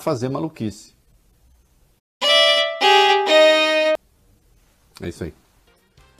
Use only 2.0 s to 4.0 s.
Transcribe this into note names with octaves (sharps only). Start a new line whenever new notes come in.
D5 E5
G4 G#4
D#4 D#5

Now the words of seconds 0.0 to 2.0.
fazer maluquice.